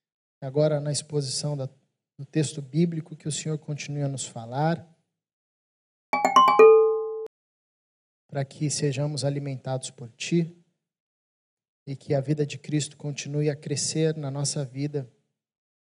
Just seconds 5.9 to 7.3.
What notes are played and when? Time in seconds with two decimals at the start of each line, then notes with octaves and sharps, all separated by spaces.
6.13 G#5
6.25 G5
6.36 C6
6.48 G#5
6.59 A4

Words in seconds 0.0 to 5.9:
Agora, na exposição do texto bíblico, que o Senhor continue a nos falar,